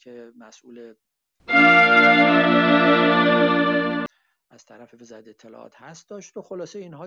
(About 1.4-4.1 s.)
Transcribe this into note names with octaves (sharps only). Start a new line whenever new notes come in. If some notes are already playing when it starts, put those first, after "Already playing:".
F3 A#3 D4 F5
E5
D5